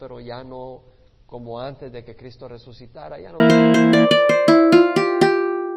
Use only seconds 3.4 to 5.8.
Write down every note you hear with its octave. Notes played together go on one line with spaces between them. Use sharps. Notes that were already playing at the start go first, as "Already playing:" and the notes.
Already playing: E3 A#3 E4 A#4
C5
C5
D5
D5
C5
E4
F4
G4
G4